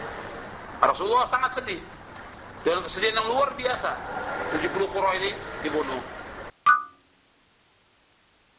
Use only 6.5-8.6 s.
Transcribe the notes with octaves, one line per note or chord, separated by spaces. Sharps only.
D6 D#6 F#6